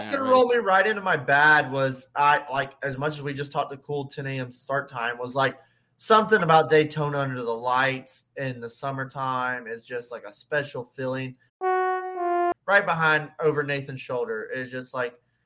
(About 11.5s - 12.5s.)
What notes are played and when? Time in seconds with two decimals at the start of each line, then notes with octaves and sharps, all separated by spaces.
11.63 F#4
12.17 F4